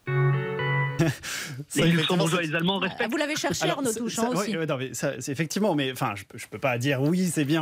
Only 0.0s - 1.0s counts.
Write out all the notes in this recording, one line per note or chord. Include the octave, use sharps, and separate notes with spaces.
C#3 F#4
F#3 A4
C#3 B4